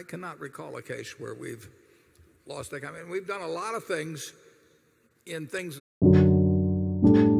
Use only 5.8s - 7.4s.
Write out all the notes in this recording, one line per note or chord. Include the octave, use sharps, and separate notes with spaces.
F#2 D3 F#3
A2 G3 D4 A4